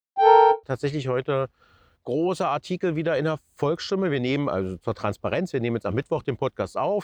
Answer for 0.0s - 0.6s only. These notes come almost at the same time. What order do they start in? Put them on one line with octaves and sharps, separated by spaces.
G5 A4 A#4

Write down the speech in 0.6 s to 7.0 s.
tatsächlich heute großer Artikel wieder in der Volksstimme. Wir nehmen also zur Transparenz, wir nehmen jetzt am Mittwoch den Podcast auf.